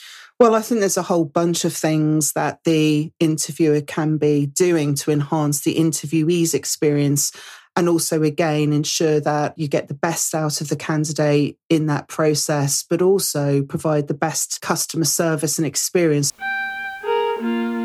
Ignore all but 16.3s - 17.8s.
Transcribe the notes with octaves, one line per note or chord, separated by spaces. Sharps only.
G5
G#4 A#4
A#3 F4